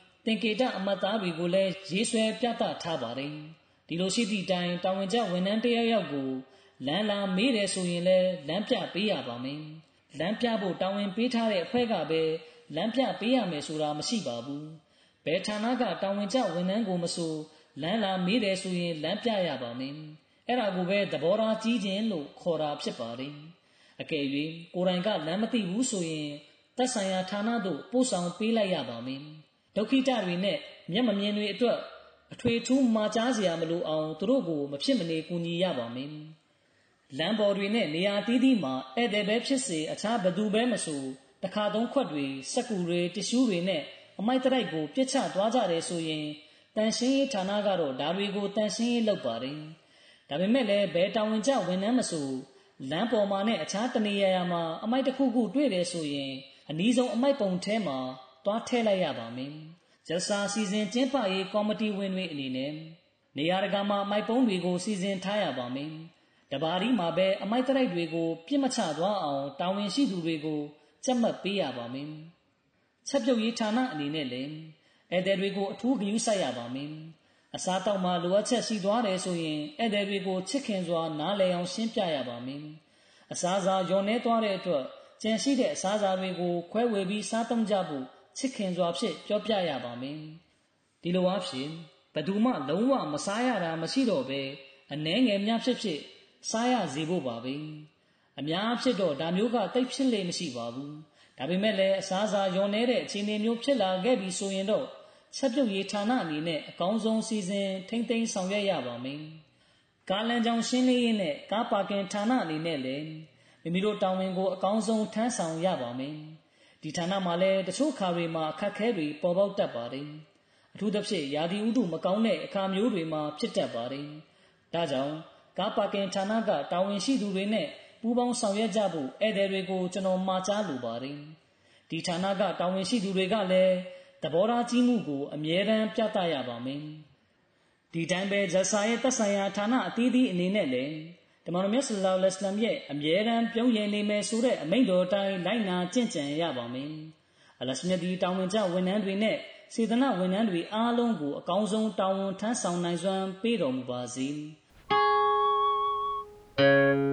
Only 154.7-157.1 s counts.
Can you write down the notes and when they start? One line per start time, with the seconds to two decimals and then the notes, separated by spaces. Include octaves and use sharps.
154.90 G#4 C#6
156.58 C#3 C#5